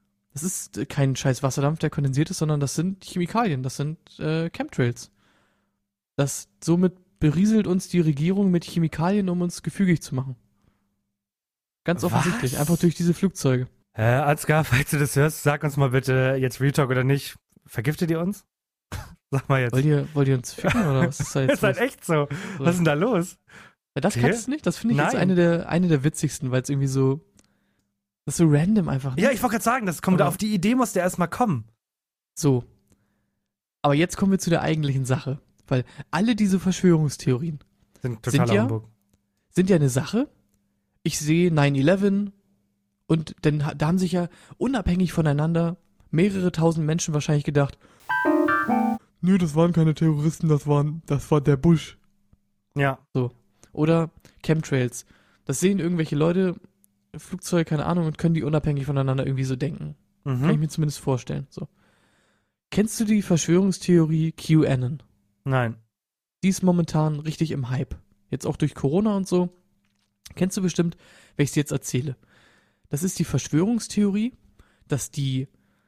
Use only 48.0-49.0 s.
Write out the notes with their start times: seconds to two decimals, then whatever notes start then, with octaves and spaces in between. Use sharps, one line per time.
48.09 A5 B5 G6
48.25 D4 D#4 F4 D#5
48.48 D6 E6 F6 G6 A6
48.68 A3 B3 F#5 G5 A5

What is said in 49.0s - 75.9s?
nö, das waren keine Terroristen, das waren, das war der Bush. Ja. Oder Chemtrails. Das sehen irgendwelche Leute, Flugzeug, keine Ahnung, und können die unabhängig voneinander irgendwie so denken. Kann ich Mhm. mir zumindest vorstellen. So. Kennst du die Verschwörungstheorie QAnon? Nein. Die ist momentan richtig im Hype. Jetzt auch durch Corona und so. Kennst du bestimmt, wenn ich es jetzt erzähle. Das ist die Verschwörungstheorie, dass die